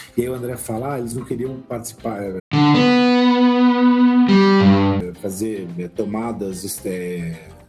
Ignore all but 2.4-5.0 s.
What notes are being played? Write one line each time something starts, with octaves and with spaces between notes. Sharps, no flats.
D3
B3
G3
G2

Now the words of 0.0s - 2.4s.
E aí o André fala, ah, eles não queriam participar,